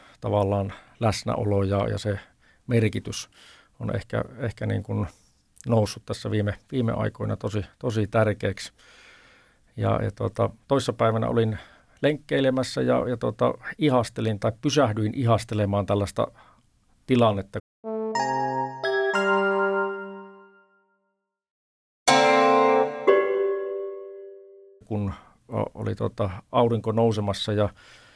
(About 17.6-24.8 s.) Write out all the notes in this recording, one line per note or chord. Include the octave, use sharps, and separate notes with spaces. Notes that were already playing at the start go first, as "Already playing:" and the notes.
A3
C3 G#5 A#5
G4 E5 G#6
G3 A#5 C6 F6
D3 A#3 C4
F#4 G4 B4 C#5 D5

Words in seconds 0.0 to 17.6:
tavallaan läsnäolo ja, ja se merkitys on ehkä, ehkä niin kuin– noussut tässä viime, viime aikoina tosi, tosi tärkeäksi. Ja, ja tuota, toissapäivänä olin lenkkeilemässä ja, ja tuota, ihastelin tai pysähdyin ihastelemaan tällaista tilannetta,